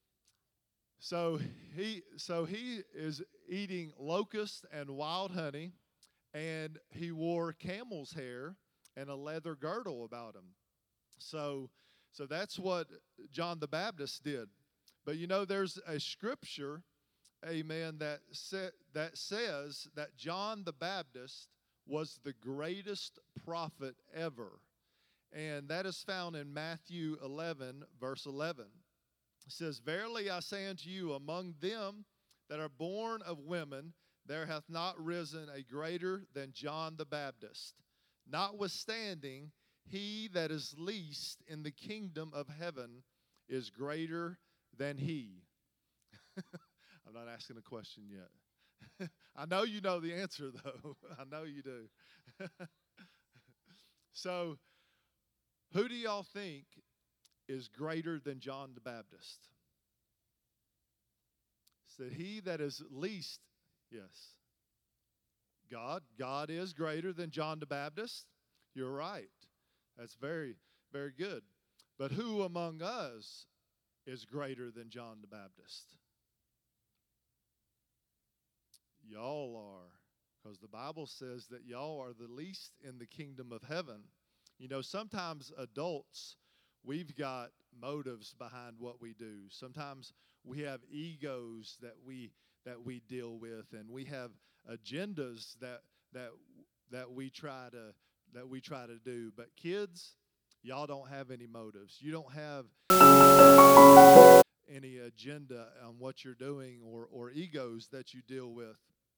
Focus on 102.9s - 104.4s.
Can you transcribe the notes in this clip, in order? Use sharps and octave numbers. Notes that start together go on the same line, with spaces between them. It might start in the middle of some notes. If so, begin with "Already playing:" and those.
Already playing: F#3 E6
C#3 E6
E6
C#4 E6
C#6
C#3 B5
F#5
F#3 B4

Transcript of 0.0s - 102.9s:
So he so he is eating locusts and wild honey, and he wore camel's hair and a leather girdle about him. So so that's what John the Baptist did. But you know, there's a scripture amen, that, sa- that says that John the Baptist was the greatest prophet ever. And that is found in Matthew 11, verse 11. Says, Verily I say unto you, among them that are born of women, there hath not risen a greater than John the Baptist. Notwithstanding, he that is least in the kingdom of heaven is greater than he. I'm not asking a question yet. I know you know the answer, though. I know you do. so, who do y'all think is greater than John the Baptist? Said he that is least, yes. God. God is greater than John the Baptist. You're right. That's very, very good. But who among us is greater than John the Baptist? Y'all are. Because the Bible says that y'all are the least in the kingdom of heaven. You know, sometimes adults, we've got motives behind what we do. Sometimes we have egos that we that we deal with and we have agendas that that that we try to that we try to do. But kids, y'all don't have any motives. You don't have